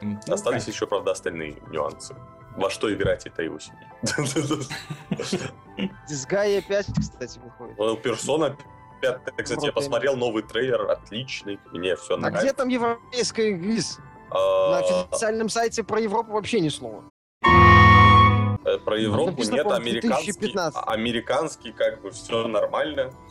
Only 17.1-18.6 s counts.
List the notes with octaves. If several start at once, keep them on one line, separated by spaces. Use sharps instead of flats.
E2 G#2 B3 F4 A#5 C6 C#6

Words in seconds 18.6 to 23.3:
Э, про Европу нет, американский, американский как бы все нормально.